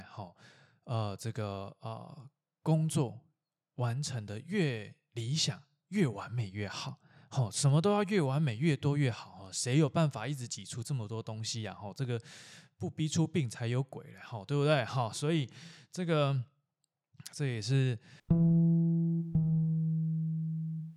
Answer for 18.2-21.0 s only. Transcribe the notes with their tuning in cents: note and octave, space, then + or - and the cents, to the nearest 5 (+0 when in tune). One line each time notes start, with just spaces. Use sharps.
E3 +20
E3 -45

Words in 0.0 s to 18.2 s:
好，呃，这个呃，工作完成的越理想越完美越好，好，什么都要越完美越多越好，谁有办法一直挤出这么多东西呀？哈，这个不逼出病才有鬼了，哈，对不对？哈，所以这个这也是